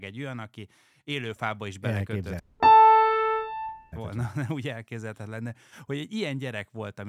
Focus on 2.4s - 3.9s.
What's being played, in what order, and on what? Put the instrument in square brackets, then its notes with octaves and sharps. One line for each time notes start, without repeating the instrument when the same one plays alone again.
[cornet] A4 [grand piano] A5